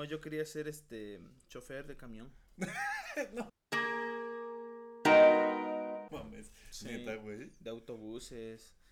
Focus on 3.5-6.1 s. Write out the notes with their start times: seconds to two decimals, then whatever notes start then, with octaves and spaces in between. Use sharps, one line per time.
3.72 A#3 G#4
5.05 G#3 B3 D#4 F#4 A#4 G5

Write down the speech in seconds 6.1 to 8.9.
mames. Sí. Neta, güey. de autobuses.